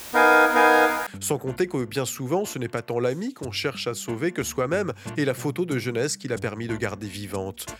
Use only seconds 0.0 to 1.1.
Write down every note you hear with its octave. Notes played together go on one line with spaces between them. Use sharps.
B3 D#4 A#4 F5 G#5
B3 D#4 A#4 F5 G#5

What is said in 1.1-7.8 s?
Sans compter que bien souvent, ce n'est pas tant l'ami qu'on cherche à sauver que soi-même et la photo de jeunesse qu'il a permis de garder vivante.